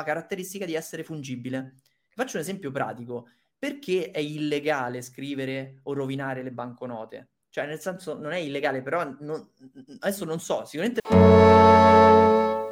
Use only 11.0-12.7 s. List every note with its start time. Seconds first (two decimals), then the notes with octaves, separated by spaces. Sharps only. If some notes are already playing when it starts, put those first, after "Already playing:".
11.12 F#2 A3 A4 C#5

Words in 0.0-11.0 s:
caratteristica di essere fungibile. Faccio un esempio pratico. Perché è illegale scrivere o rovinare le banconote? Cioè, nel senso, non è illegale, però non, adesso non so, sicuramente